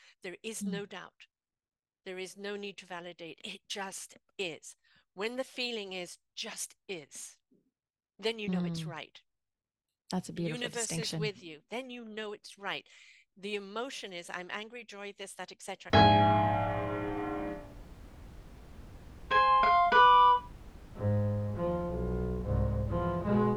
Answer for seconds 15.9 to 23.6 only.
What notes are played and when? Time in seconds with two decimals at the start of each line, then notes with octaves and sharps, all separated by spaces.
15.93 A#1 G#2 E5 G#5
19.31 C5 G#5 C6
19.63 F5
19.92 B4 D6
20.95 G#2
21.56 D#2 F3
21.86 B1
22.42 C2 G#2
22.86 E2 F3
23.23 B2 G#3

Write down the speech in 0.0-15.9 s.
There is Mm. no doubt. There is no need to validate. It just is. When the feeling is just is, then you know it's Mm. right. that's a beautiful universe distinction is with you. Then you know it's right. The emotion is I'm angry, joy, this, that, etc.